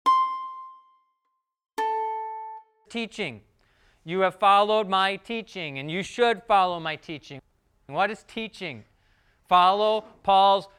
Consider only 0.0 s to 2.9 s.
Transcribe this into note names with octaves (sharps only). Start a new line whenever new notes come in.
C6
A4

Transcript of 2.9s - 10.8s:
teaching. You have followed my teaching, and you should follow my teaching. What is teaching? Follow Paul's